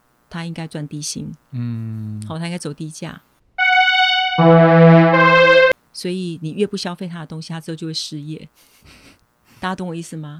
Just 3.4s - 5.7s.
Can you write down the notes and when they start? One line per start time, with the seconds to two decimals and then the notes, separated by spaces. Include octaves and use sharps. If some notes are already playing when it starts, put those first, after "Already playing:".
3.58 F#5
4.38 E3
5.13 C5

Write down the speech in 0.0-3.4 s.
他应该赚低薪，嗯，好，他应该走低价，